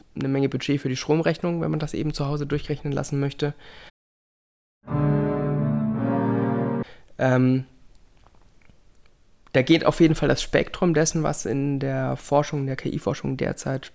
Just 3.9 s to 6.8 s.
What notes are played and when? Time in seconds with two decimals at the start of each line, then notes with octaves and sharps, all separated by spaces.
4.87 B1 B2 D3 G#3
5.58 A#1 A3
5.93 A#2 C#3 F3 G3 A#3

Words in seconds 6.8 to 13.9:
Ähm, da geht auf jeden Fall das Spektrum dessen, was in der Forschung, der KI-Forschung derzeit